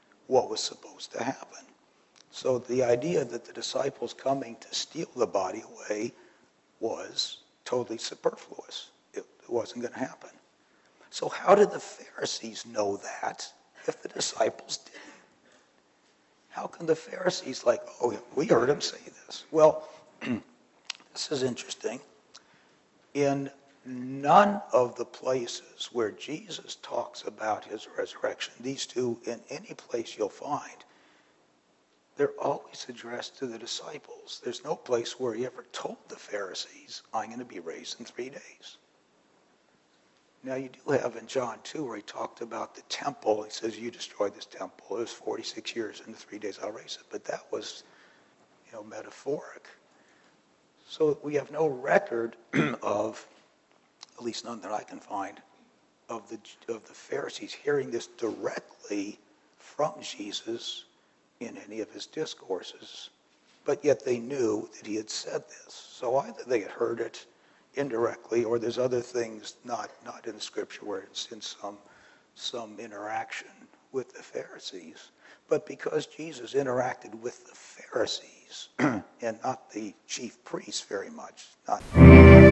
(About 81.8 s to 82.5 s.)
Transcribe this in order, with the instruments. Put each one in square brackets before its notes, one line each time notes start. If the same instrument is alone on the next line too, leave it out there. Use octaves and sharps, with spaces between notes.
[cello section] E2 C3 G3 D5